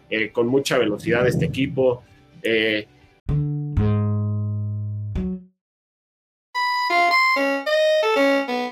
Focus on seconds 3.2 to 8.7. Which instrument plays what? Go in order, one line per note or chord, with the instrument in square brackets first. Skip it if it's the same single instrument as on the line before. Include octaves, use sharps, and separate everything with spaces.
[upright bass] D3
G#2
F#3
[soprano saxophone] B5
F4
C6
C#4
D#5
A4
C#4
B3